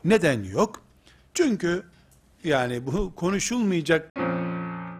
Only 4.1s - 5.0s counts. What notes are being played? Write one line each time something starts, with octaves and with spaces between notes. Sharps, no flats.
F2 A#2 F3 C4 C#4